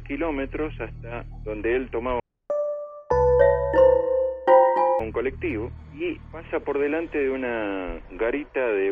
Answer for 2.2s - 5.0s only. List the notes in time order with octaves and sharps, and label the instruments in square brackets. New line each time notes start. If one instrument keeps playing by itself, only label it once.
[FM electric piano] D5
C2 B4 A5
[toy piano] C#5 E5
E4 C5 C6
[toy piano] F4 C5 [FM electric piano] G5 A#5 B5
[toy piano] F4 G#5